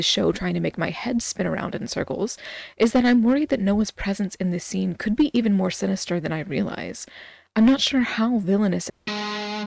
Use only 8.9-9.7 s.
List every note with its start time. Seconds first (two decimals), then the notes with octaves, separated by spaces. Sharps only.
9.08 G#3